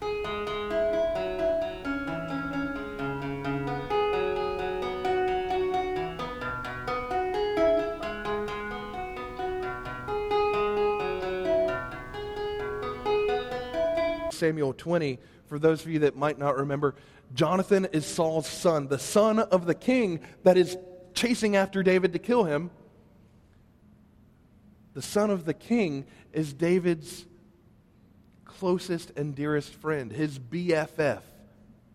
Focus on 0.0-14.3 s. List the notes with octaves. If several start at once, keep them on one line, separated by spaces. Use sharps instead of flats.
G#4
G#3
G#3
E4
E4
F#3
E4
F#3
C#4
E3
C#4
C#4
G#3
C#3
C#3
C#3
B3
G#4
F#3
G#4
F#3
B3
F#4
F#3
F#4
F#4
E3
B3
B2
B2
B3
F#4
G#4
E4
E4
G#3
G#3
G#3
B3
F#4
B3
F#4
B2
B2
G#4
G#4
G#3
G#4
F#3
F#3
E4
B2
B2
G#4
G#4
B2
B3
G#4
B3
B3
E4
E4